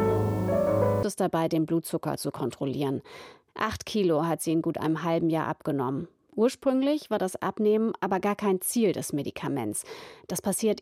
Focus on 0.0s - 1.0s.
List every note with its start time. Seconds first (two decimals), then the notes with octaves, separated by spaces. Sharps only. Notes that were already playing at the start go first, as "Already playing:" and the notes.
Already playing: G#1 F#3 A4
0.08 G#2
0.23 G#1
0.38 F#3
0.48 C#5
0.52 G#1 D5
0.67 G#2 C#5
0.82 B4